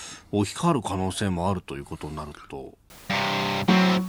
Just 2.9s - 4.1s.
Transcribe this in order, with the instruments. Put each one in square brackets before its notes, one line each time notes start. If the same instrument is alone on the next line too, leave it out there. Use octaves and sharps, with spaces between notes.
[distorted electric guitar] G2 C3
[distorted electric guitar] A2 C4 [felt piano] F#3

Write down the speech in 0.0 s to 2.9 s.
置き換わる可能性もあるということになると。